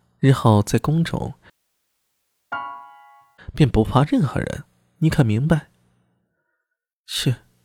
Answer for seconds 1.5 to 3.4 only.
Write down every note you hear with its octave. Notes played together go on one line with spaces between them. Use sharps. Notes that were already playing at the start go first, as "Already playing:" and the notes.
F5 G#5 B5 C#6 F6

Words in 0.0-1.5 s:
日后在宫中